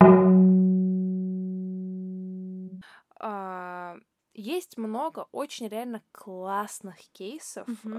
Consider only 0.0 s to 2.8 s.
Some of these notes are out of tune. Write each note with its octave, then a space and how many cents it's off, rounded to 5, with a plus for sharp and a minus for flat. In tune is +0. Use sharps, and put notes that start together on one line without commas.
F#3 +10